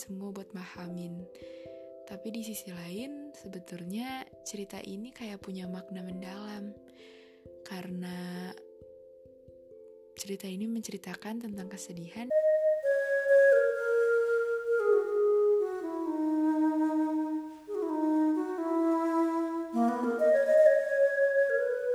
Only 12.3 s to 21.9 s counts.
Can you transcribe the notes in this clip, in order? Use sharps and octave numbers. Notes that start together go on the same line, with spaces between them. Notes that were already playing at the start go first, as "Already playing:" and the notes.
Already playing: D#5
C#5
C#5
A#4
A#4
A#4
G#4
F#4
G#4
F#4
E4
D#4
G#4
F#4
E4
D#4
F#4
E4
A#3
B3
A#4
D#5
C#5
D#5
D#5
C#5
A#4
B4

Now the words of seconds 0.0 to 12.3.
semua buat mahamin. Tapi di sisi lain, sebetulnya cerita ini kayak punya makna mendalam. Karena cerita ini menceritakan tentang kesedihan